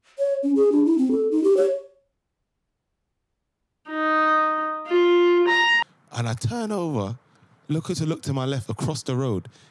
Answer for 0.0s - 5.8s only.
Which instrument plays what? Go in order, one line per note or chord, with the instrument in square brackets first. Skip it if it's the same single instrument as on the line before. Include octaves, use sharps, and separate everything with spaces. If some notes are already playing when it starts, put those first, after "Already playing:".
[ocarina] C#5
C#4
G#4
D4
E4
C4
A4
D#4
G4
C#5
[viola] D#4
F4
A#5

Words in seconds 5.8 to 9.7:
and I turn over, look to look to my left across the road.